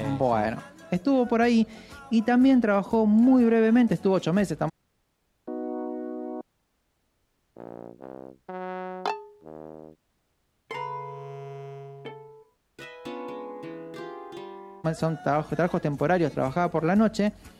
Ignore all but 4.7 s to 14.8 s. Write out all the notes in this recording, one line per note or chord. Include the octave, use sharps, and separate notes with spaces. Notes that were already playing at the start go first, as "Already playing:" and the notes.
B3 D#4 F#4
A#1
C2
F#3
G#4 G#5 A5
D#2
C#3 A4 B4 A#5 C6
A4
B4 D#5 E5 G#5
B3 C#4 D4 F4
G#3
E3 G#3
F4 G4 G#4
G3 F4